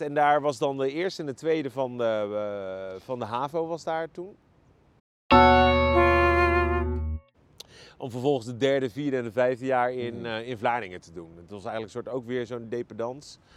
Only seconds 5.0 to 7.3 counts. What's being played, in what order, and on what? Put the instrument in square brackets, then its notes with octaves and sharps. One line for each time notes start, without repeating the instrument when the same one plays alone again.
[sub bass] D#2 [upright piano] B2 A5 E6 [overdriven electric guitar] C#5 [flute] F#5
[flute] F4